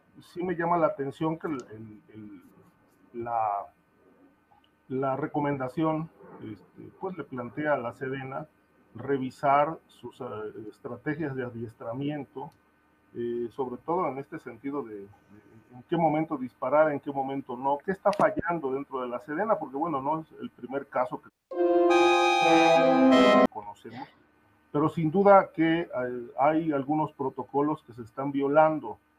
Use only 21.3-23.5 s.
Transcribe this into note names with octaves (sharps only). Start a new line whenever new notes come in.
E4 F4 C5
G5 G#5 D#6
E3
C4
G3 G#3 B3 D#5 E5 C6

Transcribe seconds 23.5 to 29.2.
conocemos, pero sin duda que eh, hay algunos protocolos que se están violando,